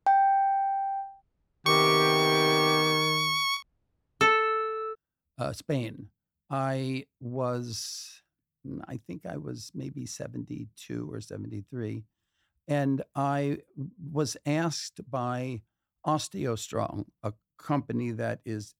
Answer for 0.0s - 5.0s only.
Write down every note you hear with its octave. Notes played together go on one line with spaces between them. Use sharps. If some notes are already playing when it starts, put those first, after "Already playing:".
G5
C3 D#3 B3 G4 C#6
A4 E6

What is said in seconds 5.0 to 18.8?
uh, Spain, I was Mm, I think I was maybe 72 or 73. And I was asked by OsteoStrong, a company that is